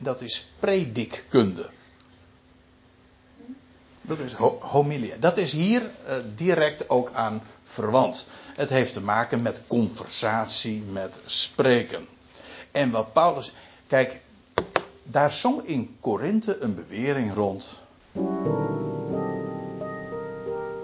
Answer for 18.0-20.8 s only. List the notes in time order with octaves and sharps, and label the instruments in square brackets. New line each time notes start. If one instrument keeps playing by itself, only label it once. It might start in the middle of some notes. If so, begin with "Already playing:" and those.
[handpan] F#3 G3 C#4 E4 F#4
A#2 D3 D#3 B3 A4 A#4
F#3 C4 G4 A4 D#5
D#5
A#4
G4 A#4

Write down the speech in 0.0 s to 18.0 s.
Dat is predikkunde. Dat is homilia. Dat is hier uh, direct ook aan verwant. Het heeft te maken met conversatie, met spreken. En wat Paulus. Kijk, daar zong in Korinthe een bewering rond